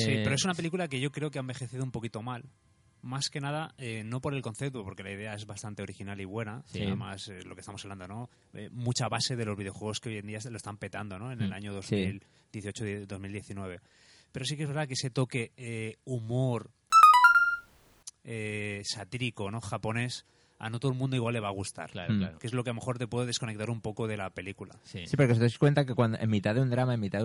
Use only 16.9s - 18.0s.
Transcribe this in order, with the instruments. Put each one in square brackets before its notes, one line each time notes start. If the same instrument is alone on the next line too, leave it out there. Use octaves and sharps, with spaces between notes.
[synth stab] E6
D#6
B5
F6
F6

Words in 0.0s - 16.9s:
Sí, pero es una película que yo creo que ha envejecido un poquito mal. Más que nada, eh, no por el concepto, porque la idea es bastante original y buena. Sí. Además, eh, lo que estamos hablando, ¿no? Eh, mucha base de los videojuegos que hoy en día se lo están petando, ¿no? En el Mm. año Sí. 2018-2019. Pero sí que es verdad que ese toque eh, humor